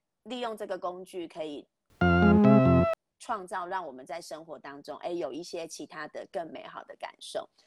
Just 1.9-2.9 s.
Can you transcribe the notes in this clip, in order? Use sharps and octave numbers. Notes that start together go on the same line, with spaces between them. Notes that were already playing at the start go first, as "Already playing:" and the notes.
F2 F5
G#3
C3 E5
F2